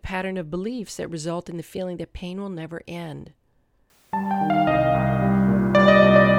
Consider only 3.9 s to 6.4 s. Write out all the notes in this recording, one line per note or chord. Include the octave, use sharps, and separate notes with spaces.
G3 A5
G5
D#3
F5
C2 D#5
C2
G3
A#2
G3 D5
D#5
C2 D#5
D5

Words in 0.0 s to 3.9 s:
pattern of beliefs that result in the feeling that pain will never end.